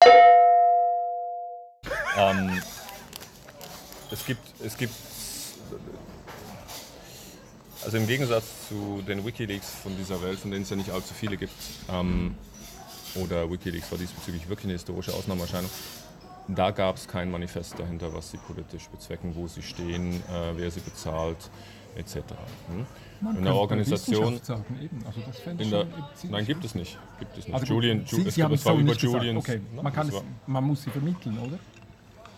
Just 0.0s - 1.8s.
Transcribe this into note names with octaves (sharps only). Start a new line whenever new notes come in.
B4 F5